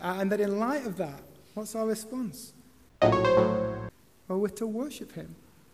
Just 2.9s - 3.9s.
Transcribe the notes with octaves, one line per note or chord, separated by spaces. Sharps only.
A#1 A2 F#3 D#5
C#5
C5
A2 F#3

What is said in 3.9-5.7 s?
Well, we're to worship him,